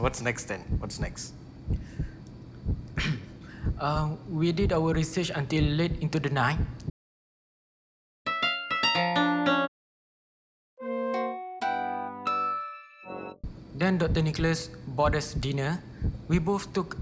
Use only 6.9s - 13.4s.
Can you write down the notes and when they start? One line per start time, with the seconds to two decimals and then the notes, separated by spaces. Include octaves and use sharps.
8.26 E5
8.42 F5
8.71 E5
8.83 A#5
8.95 F3
9.16 D4
9.46 C#4
10.81 A#3 C5
11.14 F#4
11.61 G2 B3 E4 F#5 G5
12.27 D5 E6
13.05 F#1 G#2 F#3